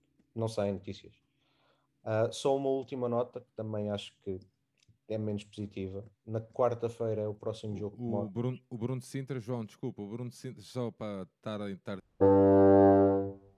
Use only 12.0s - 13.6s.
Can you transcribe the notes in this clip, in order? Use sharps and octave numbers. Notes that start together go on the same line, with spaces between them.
G2